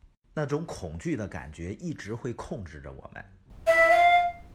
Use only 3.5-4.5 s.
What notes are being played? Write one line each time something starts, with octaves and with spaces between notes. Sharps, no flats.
E5
F5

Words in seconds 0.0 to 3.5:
那种恐惧的感觉一直会控制着我们。